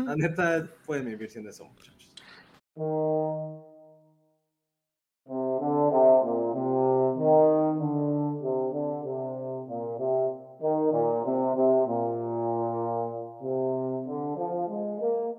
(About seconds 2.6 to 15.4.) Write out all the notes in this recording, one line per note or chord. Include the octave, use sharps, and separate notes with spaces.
D#3
C3
D3
C3
A#2
C3
D#3
D3
C3
D3
C3
A#2
C3
D#3
A#2
C3
C3
A#2
C3
D3
F3
G#3
A#3